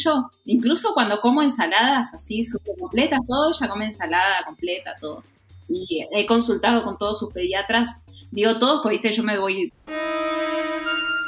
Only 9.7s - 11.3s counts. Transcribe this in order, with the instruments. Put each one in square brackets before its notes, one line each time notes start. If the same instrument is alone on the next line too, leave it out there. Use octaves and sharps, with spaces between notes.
[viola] D#4 E4
[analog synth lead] F6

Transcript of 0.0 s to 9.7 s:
yo. Incluso cuando como ensaladas así súper completas, todo, ella come ensalada completa, todo. Y he consultado con todos sus pediatras, digo todos, porque viste, yo me voy